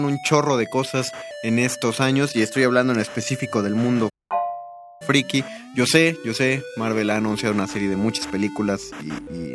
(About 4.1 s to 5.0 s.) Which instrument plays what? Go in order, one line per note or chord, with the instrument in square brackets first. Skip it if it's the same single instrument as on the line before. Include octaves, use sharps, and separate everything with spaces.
[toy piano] D5 F5 A5 C6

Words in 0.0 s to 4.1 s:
un chorro de cosas en estos años y estoy hablando en específico del mundo